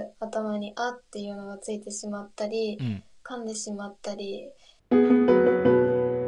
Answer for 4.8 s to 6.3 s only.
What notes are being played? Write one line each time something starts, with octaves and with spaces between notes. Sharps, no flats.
B3 G#4
B3
F#3 B4
F#3 B4
B2 B4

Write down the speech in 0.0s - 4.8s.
頭に「あ」っていうのがついてしまったり、うん、噛んでしまったり